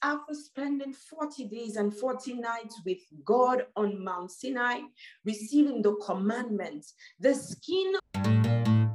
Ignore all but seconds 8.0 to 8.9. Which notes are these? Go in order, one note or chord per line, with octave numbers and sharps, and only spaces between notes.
G2
A2
A#2
A2